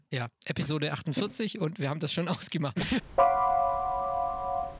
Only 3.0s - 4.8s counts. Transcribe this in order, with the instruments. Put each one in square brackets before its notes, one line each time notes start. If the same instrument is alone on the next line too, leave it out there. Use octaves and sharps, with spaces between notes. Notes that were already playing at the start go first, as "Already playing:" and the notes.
[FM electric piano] C#5 F5 F#5 B5 C6 D6